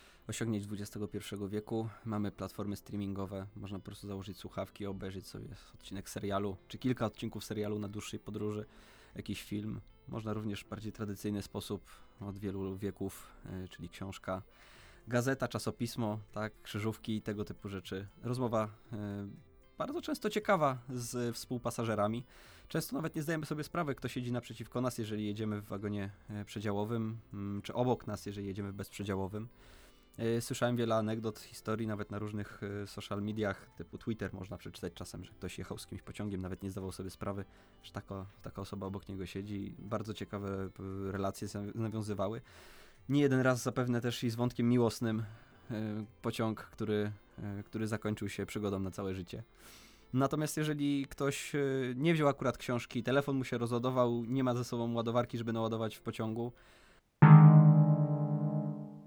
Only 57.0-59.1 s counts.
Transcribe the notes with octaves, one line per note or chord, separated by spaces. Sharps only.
D3 D#3 G#3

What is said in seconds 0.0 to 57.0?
osiągnięć XXI wieku. Mamy platformy streamingowe, można po prostu założyć słuchawki, obejrzeć sobie odcinek serialu, czy kilka odcinków serialu na dłuższej podróży, jakiś film. Można również w bardziej tradycyjny sposób od wielu wieków, yy, czyli książka, gazeta, czasopismo, tak, krzyżówki i tego typu rzeczy. Rozmowa yy, bardzo często ciekawa z współpasażerami. Często nawet nie zdajemy sobie sprawy, kto siedzi naprzeciwko nas, jeżeli jedziemy w wagonie e, przedziałowym, mm, czy obok nas, jeżeli jedziemy w bezprzedziałowym. E, słyszałem wiele anegdot, historii, nawet na różnych e, social mediach, typu Twitter można przeczytać czasem, że ktoś jechał z kimś pociągiem, nawet nie zdawał sobie sprawy, że taka, taka osoba obok niego siedzi. Bardzo ciekawe relacje nawiązywały. Nie jeden raz zapewne też i z wątkiem miłosnym pociąg, który E, który zakończył się przygodą na całe życie. Natomiast jeżeli ktoś e, nie wziął akurat książki, telefon mu się rozładował, nie ma ze sobą ładowarki, żeby naładować w pociągu,